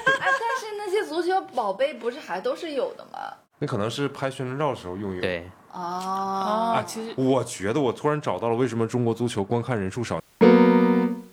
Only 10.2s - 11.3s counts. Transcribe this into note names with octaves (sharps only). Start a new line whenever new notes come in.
F#3 A#3 B3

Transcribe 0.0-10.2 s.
是那些足球宝贝不是还都是有的吗？那可能是拍宣传照的时候用用。对，哦，哦，其实我觉得我突然找到了为什么中国足球观看人数少。